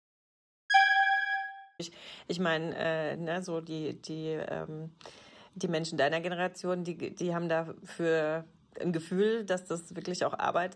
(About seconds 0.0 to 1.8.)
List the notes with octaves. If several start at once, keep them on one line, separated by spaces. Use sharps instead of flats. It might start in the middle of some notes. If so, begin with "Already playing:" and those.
G5 G#6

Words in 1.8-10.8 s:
ich, ich meine, äh, ne, so die die ähm, die Menschen deiner Generation, die die haben dafür ein Gefühl, dass das wirklich auch Arbeit